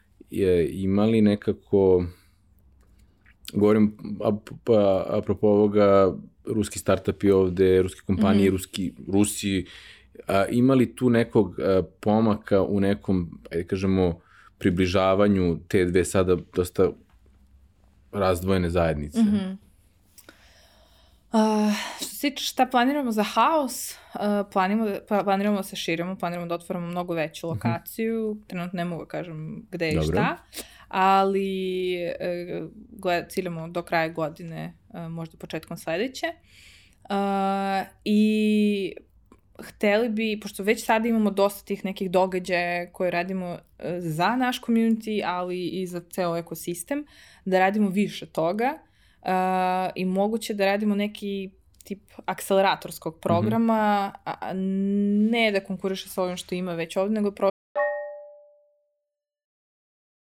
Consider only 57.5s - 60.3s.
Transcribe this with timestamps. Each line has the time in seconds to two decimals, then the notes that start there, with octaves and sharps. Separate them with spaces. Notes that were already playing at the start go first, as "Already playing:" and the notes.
57.76 D5 G#5 C#6 A#6